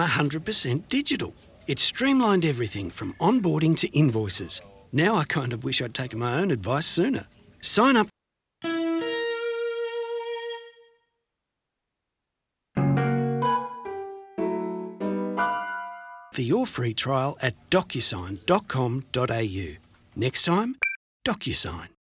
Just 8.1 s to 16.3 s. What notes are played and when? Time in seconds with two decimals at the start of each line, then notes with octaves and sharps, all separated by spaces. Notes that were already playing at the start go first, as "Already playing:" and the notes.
8.64 E4
9.01 A#4
12.77 F#2 A#2 C#3
12.97 A#3 F#4
13.42 B4 G#5
13.85 G4
14.38 F#3 A3 E4
15.00 G3 B3 D#4
15.37 F5 B5 D6 F6 F#6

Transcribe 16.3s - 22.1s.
for your free trial at docusign.com.au. Next time, DocuSign.